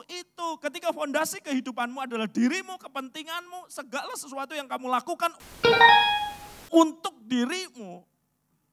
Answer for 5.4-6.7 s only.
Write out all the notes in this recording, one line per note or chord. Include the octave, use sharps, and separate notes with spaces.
A#4
G5
A#5
G#5